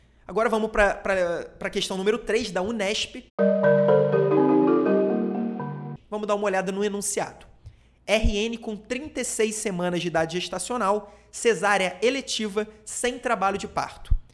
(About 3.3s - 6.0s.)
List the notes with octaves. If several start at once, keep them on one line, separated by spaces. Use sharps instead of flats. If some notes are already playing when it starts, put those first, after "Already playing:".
G3 A#4 D5
D3 A#4 D5
D5
D3 A4 C5
F3 G4 A#4
D#4 G4
C4
D#4 G4
F3
F4 A4
G3 G4 A#4
A#3
A#3
D3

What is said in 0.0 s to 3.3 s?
Agora vamos para a questão número 3 da Unesp.